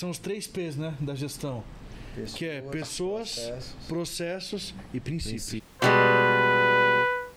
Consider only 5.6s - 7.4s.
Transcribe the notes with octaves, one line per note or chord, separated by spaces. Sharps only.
B2 G3 G#3 B4